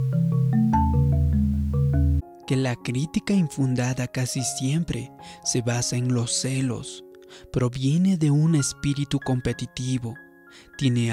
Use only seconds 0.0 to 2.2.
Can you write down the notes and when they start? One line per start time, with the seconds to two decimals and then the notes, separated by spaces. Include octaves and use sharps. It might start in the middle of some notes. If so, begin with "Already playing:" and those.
Already playing: C3
0.13 E3
0.32 C3
0.53 A3
0.73 D#2 A5
0.94 C#3
1.13 D#2
1.33 G#3
1.53 D#2
1.74 C#3
1.94 D#2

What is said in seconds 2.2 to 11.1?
que la crítica infundada casi siempre se basa en los celos, proviene de un espíritu competitivo, tiene